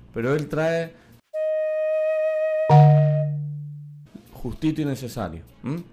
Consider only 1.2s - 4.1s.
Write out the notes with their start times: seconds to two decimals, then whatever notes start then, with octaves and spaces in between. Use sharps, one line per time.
1.34 D#5
2.70 D3 F#5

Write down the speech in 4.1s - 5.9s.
justito y necesario.